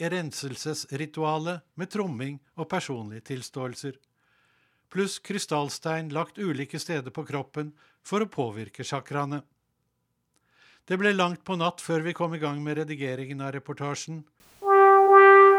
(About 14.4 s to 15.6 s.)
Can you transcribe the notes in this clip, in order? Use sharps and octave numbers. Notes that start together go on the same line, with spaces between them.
G4
G4